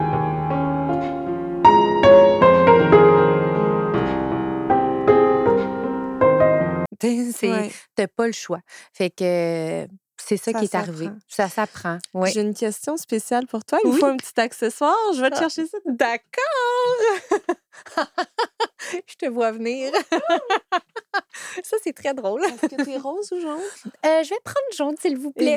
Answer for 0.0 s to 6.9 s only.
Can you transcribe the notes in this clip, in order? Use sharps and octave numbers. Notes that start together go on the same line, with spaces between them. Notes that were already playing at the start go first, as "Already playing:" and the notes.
Already playing: D#2 G#3 G5 G#5
D#2
C#4
F4
F3
G#3 A#5
G#3 C#5
F2 C5
A#4
D#3
G#4
D#3
G#3
C2
C2
C4 G4
C4 G#4
G3 A#4
C4
D#3 C5
D#5
F2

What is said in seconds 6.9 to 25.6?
Tu. T'as pas le choix. Fait que c'est ça, Ça qui est arrivé. Ça s'apprend. J'ai une question spéciale pour toi. Il me Oui. faut un petit accessoire. Je vais te Ah. chercher ça. D'accord. je te vois venir. ça, c'est très drôle. Est-ce que t'es rose ou jaune? Euh, je vais prendre jaune, s'il vous plaît.